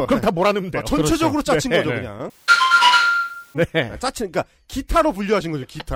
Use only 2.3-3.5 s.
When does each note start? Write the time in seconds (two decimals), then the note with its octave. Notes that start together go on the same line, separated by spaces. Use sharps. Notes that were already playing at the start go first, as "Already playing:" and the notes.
2.49 F6
2.59 C6
2.70 F6
2.81 B5
2.92 F6